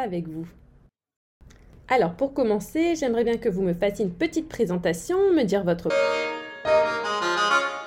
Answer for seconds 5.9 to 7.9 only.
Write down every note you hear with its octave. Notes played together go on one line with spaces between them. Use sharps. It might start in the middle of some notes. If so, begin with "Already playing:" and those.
Already playing: A#3 D#4 C#5
A#3 D#4 D#5
A#3
G#3
F3
G#3
C#4 F4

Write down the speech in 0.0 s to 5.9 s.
avec vous. Alors pour commencer, j'aimerais bien que vous me fassiez une petite présentation, me dire votre